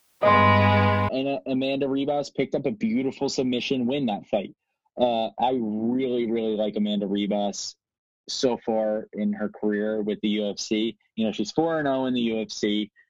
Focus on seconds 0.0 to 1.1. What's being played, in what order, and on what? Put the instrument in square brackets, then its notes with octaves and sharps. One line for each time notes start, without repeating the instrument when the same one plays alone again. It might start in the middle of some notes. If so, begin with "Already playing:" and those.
[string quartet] G2 G#3 B3 [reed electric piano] D#5 C6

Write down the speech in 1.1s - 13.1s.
and uh, Amanda Ribas picked up a beautiful submission win that fight. Uh, I really, really like Amanda Ribas so far in her career with the UFC. You know, she's 4 0 in the UFC.